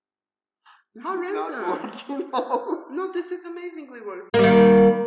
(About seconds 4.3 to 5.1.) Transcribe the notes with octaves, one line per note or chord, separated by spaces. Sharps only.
D#3 G3 A#3